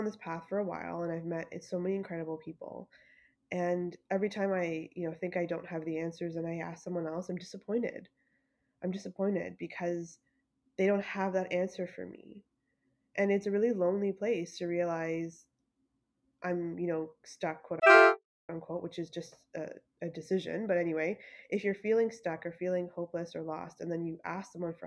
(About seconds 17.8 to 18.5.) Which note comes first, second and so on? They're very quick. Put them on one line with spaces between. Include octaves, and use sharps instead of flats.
E5 G4 F4 A4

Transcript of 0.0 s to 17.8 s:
this path for a while and I've met so many incredible people. And every time I, you know, think I don't have the answers and I ask someone else, I'm disappointed. I'm disappointed because they don't have that answer for me. And it's a really lonely place to realize I'm, you know, stuck, quote